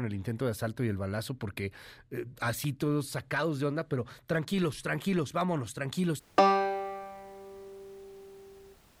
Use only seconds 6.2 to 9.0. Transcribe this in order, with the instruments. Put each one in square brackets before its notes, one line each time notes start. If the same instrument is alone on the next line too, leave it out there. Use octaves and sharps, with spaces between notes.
[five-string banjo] G3 G4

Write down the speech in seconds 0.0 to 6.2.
el intento de asalto y el balazo, porque eh, así todos sacados de onda, pero tranquilos, tranquilos, vámonos, tranquilos,